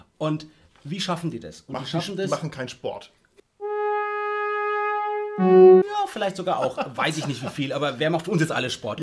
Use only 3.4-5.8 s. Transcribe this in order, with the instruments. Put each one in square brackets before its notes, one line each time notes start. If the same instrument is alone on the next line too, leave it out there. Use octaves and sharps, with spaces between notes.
[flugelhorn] G#4
[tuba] F#3 [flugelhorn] F#4